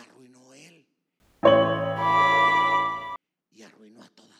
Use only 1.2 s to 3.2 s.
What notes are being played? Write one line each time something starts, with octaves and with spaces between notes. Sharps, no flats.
A1 C#5 F#7
B5 D6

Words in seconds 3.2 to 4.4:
y arruinó a toda